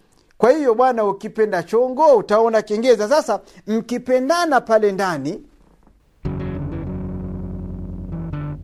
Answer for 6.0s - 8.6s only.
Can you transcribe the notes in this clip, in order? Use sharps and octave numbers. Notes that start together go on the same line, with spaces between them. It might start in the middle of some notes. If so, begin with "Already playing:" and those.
F#1 E2 C#3 F#3
F#3
D3
E3
F#3
E3
D3